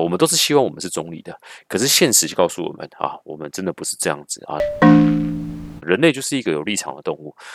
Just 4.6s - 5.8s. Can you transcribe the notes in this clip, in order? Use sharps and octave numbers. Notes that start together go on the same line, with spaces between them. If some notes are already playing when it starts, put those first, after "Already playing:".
Already playing: D5
E3 A3 D4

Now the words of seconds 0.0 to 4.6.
我们都是希望我们是中立的，可是现实就告诉我们啊，我们真的不是这样子啊。